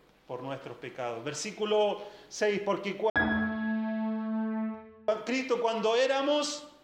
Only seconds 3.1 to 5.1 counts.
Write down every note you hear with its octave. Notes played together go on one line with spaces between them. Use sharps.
A3 G#6